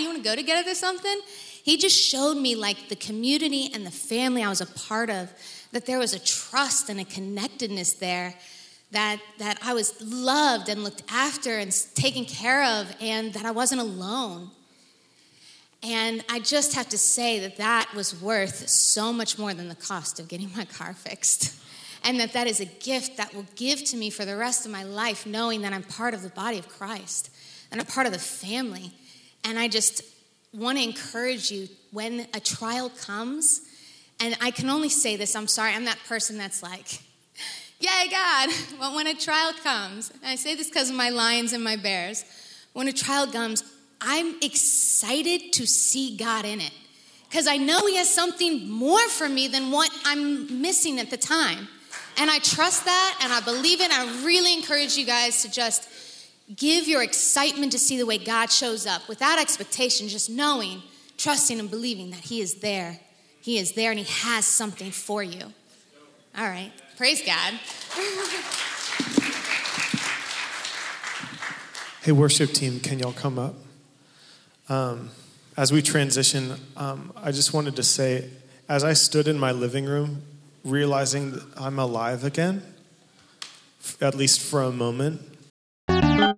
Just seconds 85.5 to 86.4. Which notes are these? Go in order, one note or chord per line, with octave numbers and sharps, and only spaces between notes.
F2 F#4
D#2 D4
G#3 G5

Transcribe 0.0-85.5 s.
Do you want to go together or something? He just showed me like the community and the family I was a part of, that there was a trust and a connectedness there, that, that I was loved and looked after and taken care of, and that I wasn't alone. And I just have to say that that was worth so much more than the cost of getting my car fixed. And that that is a gift that will give to me for the rest of my life, knowing that I'm part of the body of Christ and I'm part of the family. And I just want to encourage you when a trial comes, and I can only say this, I'm sorry, I'm that person that's like, Yay, God. But when a trial comes, and I say this because of my lions and my bears, when a trial comes, I'm excited to see God in it. Because I know He has something more for me than what I'm missing at the time. And I trust that and I believe it. I really encourage you guys to just Give your excitement to see the way God shows up without expectation, just knowing, trusting, and believing that He is there. He is there and He has something for you. All right. Praise God. Hey, worship team, can y'all come up? Um, as we transition, um, I just wanted to say, as I stood in my living room, realizing that I'm alive again, at least for a moment,